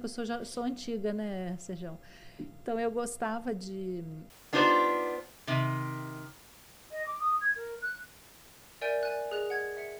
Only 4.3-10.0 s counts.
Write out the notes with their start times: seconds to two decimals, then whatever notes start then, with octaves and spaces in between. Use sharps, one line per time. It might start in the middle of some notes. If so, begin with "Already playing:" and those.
4.53 B3 D4 D#4 F4 G4 C5
5.47 C3 D#3
6.91 D#5
7.06 D6
7.20 D#6
7.41 G#6
7.56 A#4
7.82 F#6
8.81 A#4 D5 E5 G#5 G6 D7
9.03 D5 G#5 F#6
9.31 G#4 D#5 F#6 F7
9.50 F#5 G#6
9.77 E5 C#7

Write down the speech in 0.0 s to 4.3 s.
Que eu sou, já, sou antiga, né, Sejão? Então eu gostava de